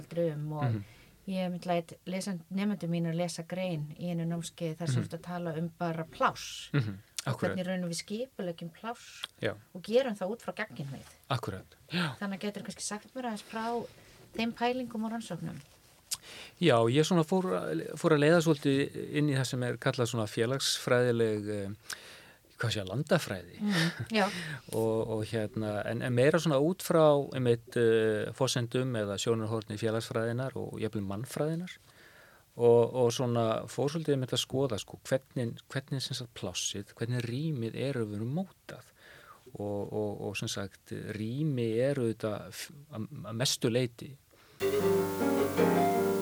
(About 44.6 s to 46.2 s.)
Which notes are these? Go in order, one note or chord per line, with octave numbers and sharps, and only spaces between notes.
G1 G4
G#4
G2 F3 G4
G2
G3 A#3 C#4
G1 G#4
G2 F3 G#3 C4 A#4
G2 F5
G3 A#3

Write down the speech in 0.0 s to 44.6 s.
aldrei um og mm -hmm. ég myndi að nefndu mín að lesa grein í einu námskeið þar sem mm -hmm. að tala um bara pláss -hmm. og hvernig raunum við skipulegjum pláss Já. og gerum það út frá ganginveið þannig að getur kannski sagt mér aðeins frá þeim pælingum og rannsóknum Já, ég svona fór, fór að leiða svolítið inn í það sem er kallað svona félagsfræðileg eh, hvað sé að landafræði. Mm, og, og hérna en, en meira svona út frá einmitt uh, fósendum eða sjónurhórni félagsfræðinar og jæfnvel mannfræðinar og, og svona fórsöldið með að skoða sko hvernig, hvernig sem sagt plássið, hvernig rýmið eru verið mótað. Og, og sem sagt rými eru þetta að mestu leiti